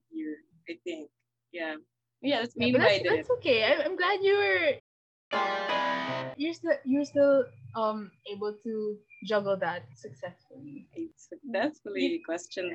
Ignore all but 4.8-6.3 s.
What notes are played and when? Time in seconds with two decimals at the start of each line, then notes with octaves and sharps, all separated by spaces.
5.33 G#3 A#3 F4 D5 G5
5.69 E4 G#4 B4 D5 D#5
6.08 C3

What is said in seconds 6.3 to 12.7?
you're still you're still um able to juggle that successfully. Successfully question